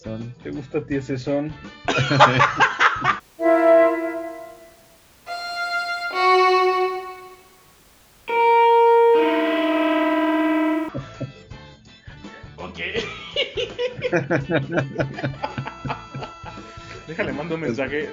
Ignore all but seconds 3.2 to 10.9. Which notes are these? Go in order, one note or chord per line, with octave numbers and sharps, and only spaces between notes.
E4 F4 A#4 E5
F5
F#4
A#4
D#4 E4